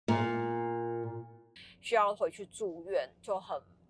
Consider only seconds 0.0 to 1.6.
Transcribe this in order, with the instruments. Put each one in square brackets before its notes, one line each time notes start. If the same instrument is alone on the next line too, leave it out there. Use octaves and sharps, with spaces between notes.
[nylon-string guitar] A#2